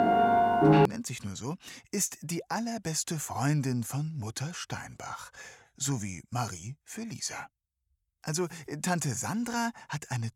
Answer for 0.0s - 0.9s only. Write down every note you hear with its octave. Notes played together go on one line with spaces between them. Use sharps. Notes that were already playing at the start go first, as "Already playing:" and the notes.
Already playing: G#2 F#3 A#3 F5
D#3 G#3 C#4